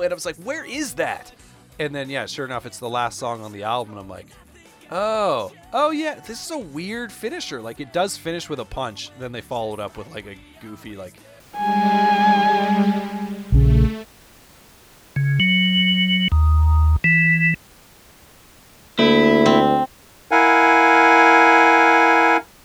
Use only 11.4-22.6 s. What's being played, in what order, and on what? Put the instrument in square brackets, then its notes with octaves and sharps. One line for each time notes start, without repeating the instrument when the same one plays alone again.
[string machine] G3 G#3 [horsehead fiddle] G#5
[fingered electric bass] A#1 C#3 [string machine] A3
[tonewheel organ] C#3
F#3
D#2
E3
[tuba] D2 [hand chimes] A#3 A4 [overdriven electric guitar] E4
[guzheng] C4
[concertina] E4 A#4 F5 F#5 G#5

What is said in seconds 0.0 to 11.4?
And I was like, where is that? And then, yeah, sure enough, it's the last song on the album. And I'm like, oh, oh yeah, this is a weird finisher. Like it does finish with a punch. Then they followed up with like a goofy, like